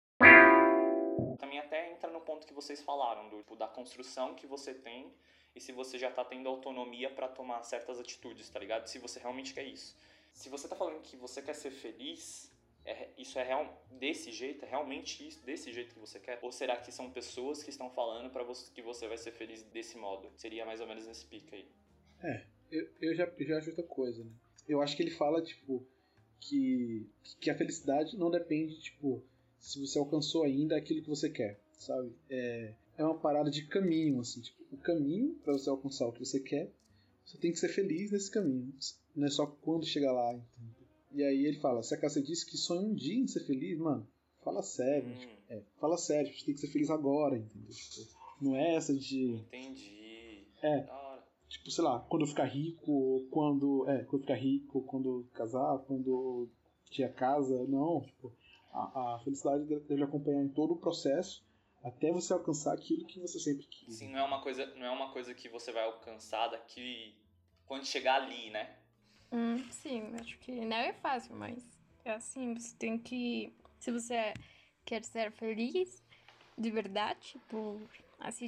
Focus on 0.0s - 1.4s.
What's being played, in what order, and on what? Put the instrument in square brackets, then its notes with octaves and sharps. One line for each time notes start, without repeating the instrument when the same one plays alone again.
[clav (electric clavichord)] B3 C#4 E4 F4 G4